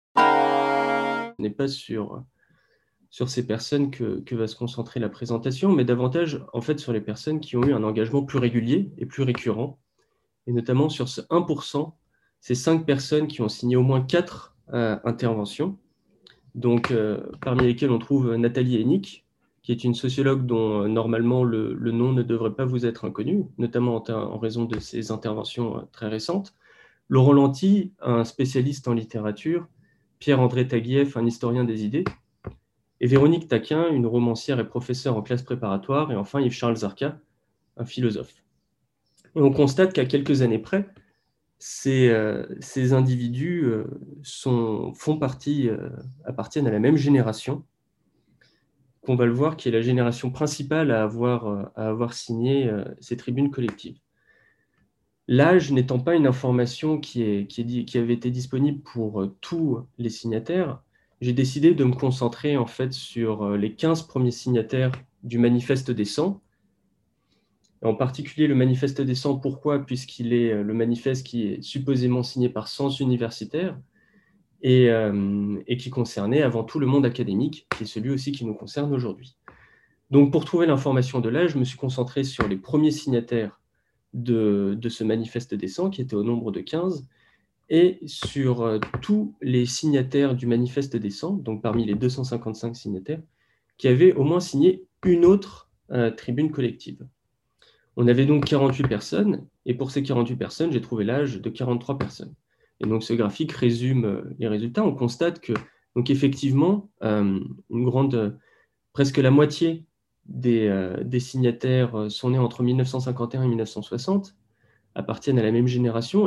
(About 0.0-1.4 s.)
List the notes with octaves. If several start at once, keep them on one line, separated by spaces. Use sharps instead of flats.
C#3 A#3 D#4 F#5 G5 B5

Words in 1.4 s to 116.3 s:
n'est pas sur, sur ces personnes que, va se concentrer la présentation, mais davantage en fait sur les personnes qui ont eu un engagement plus régulier et plus récurrent, et notamment sur ce 1%, ces cinq personnes qui ont signé au moins quatre euh, interventions, donc euh, parmi lesquelles on trouve Nathalie Hennick, qui est une sociologue dont normalement le, nom ne devrait pas vous être inconnu, notamment en, en raison de ses interventions très récentes. Laurent Lanty, un spécialiste en littérature, Pierre-André Taguieff, un historien des idées, et Véronique Taquin, une romancière et professeure en classe préparatoire, et enfin Yves-Charles Zarka, un philosophe. Et on constate qu'à quelques années près, ces, euh, individus euh, font partie, euh, appartiennent à la même génération, qu'on va le voir, qui est la génération principale à avoir signé ces tribunes collectives. L'âge n'étant pas une information qui, avait été disponible pour euh, tous les signataires, j'ai décidé de me concentrer en fait sur euh, les 15 premiers signataires du manifeste des 100. En particulier le manifeste des 100, pourquoi? Puisqu'il est euh, le manifeste qui est supposément signé par 100 universitaires et, et qui concernait avant tout le monde académique, qui est celui aussi qui nous concerne aujourd'hui. Donc pour trouver l'information de l'âge, je me suis concentré sur les premiers signataires de, ce manifeste des 100, qui était au nombre de 15, et sur tous les signataires du manifeste des 100, donc parmi les 255 signataires, qui avaient au moins signé une autre tribune collective. On avait donc 48 personnes, et pour ces 48 personnes, j'ai trouvé l'âge de 43 personnes. Et donc ce graphique résume les résultats. On constate que, donc effectivement, une grande, presque la moitié des, des, signataires sont nés entre 1951 et 1960, appartiennent à la même génération,